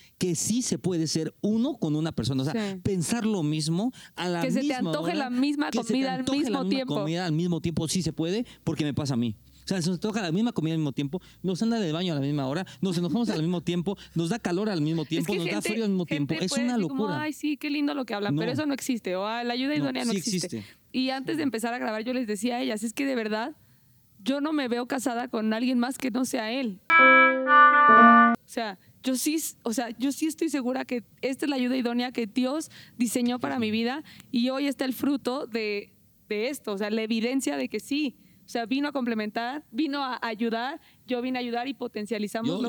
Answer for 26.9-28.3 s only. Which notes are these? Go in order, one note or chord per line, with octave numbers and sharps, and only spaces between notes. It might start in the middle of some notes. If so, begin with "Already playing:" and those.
Already playing: E4
C4
D4
D4
A3
A#3